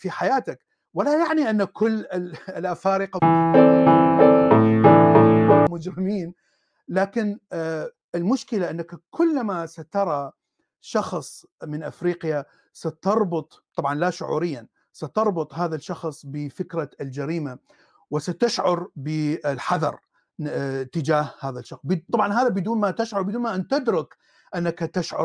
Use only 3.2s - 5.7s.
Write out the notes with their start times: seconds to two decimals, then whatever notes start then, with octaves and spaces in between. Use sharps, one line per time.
3.22 E3
3.54 C4 A4 D5
3.86 E3
4.19 C4 A4 D5
4.51 A2
4.84 E3 A3 D4
5.15 A2
5.48 E3 A3 D4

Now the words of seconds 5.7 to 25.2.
مجرمين لكن المشكلة أنك كلما سترى شخص من أفريقيا ستربط طبعا لا شعوريا ستربط هذا الشخص بفكرة الجريمة وستشعر بالحذر تجاه هذا الشخص. طبعا هذا بدون ما تشعر بدون ما أن تدرك أنك تشعر